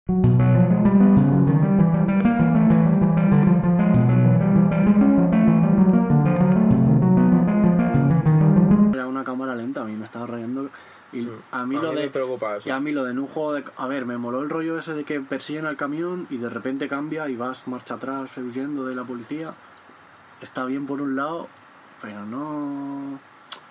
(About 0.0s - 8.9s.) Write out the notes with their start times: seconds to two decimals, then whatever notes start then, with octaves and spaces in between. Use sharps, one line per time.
0.09 F#3
0.23 B2
0.39 F#3
0.55 F3
0.70 G#3
0.85 G3
1.00 B3
1.17 C#3
1.32 F#3
1.47 D#3
1.63 G3
1.79 E3
1.94 G3
2.08 G3
2.25 A#3
2.39 E3
2.54 A3
2.70 E3
2.85 G3
3.01 E3
3.17 G3
3.32 D3
3.47 F3
3.63 F3
3.79 G#3
3.94 B2
4.09 F#3
4.25 E3
4.41 G3
4.56 E3
4.71 G3
4.86 G#3
5.01 C#4
5.18 F3
5.32 A3
5.48 E3
5.63 G3
5.78 F#3
5.93 A#3
6.10 D3
6.25 F3
6.41 F#3
6.56 A3
6.70 C3
6.87 D#3
7.02 F#3
7.17 B3
7.32 F3
7.47 G#3
7.64 F3
7.79 A#3
7.94 C#3
8.10 E3
8.26 D#3
8.41 G3
8.56 F3
8.71 G#3